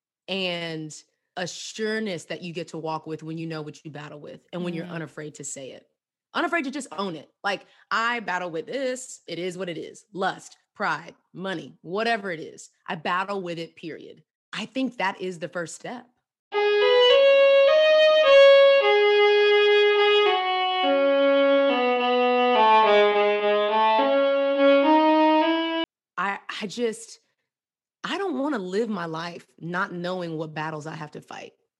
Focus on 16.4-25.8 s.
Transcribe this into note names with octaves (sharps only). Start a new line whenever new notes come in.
G#4
B4
C#5
D#5
C#5
G#4
G#4
F#4
C#4
B3
B3
A3
G#3
G#3
G#3
A3
C#4
C#4
D#4
E4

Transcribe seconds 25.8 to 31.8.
I, I just, I don't want to live my life not knowing what battles I have to fight.